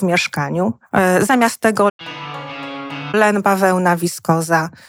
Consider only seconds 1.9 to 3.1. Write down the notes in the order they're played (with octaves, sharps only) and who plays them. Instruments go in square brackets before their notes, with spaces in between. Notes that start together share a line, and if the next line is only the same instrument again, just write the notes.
[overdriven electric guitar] E3
[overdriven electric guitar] D3 [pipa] B3
[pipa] C#4
[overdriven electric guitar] C#3
[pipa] C#4
[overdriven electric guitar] D3 [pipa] B3